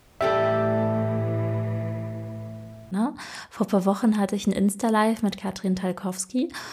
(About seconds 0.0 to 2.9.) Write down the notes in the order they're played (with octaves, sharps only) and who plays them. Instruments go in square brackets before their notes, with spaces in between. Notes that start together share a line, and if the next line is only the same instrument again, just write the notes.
[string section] A2 E3 [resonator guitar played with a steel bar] G3 G4 A4 [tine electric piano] E5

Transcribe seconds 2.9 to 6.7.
Ne? Vor ein paar Wochen hatte ich ein Insta-Live mit Katrin Talkowski